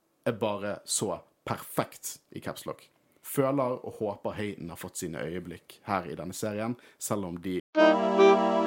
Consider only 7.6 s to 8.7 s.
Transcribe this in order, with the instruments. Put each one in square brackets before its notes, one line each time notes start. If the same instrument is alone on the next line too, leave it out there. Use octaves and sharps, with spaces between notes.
[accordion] G3 A#3 E4 [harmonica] D#4
[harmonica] G4